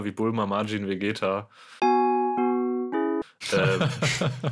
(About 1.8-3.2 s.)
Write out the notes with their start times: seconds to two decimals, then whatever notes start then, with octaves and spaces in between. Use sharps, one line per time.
1.82 B3 F#4 G#5
2.37 B3 F#4
2.92 C#4 E4 G#4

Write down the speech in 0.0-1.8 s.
wie Bulma, Majin, Vegeta.